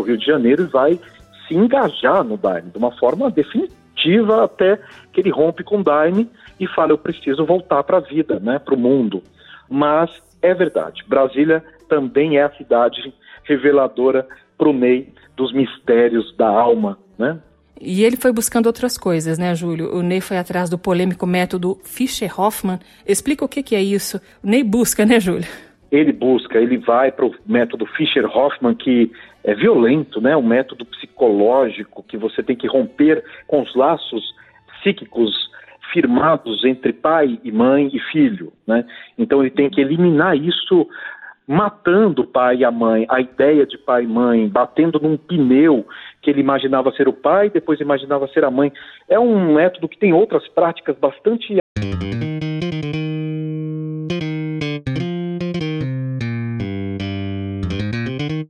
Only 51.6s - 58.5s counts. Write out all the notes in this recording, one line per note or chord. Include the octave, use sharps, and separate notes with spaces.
G#2
G2
F2
G2
A#2
D#3
D#3
F3
D#3
D3
D#3
F3
D#3
D3
C3
D#3
F3
F3
F3
D#3
C3
A#2
G2
G2
F2
G2
G#2
A#2
C3
D3
D#3